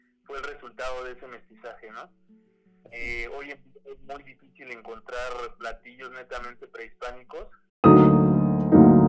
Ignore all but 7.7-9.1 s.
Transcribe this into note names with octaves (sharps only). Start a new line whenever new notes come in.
D2 D3 F#3 A#3 D#4 D#6
D2 D3 F#3 A#3 D#4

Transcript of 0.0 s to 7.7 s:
fue el resultado de ese mestizaje, ¿no? Eh, hoy es muy difícil encontrar platillos netamente prehispánicos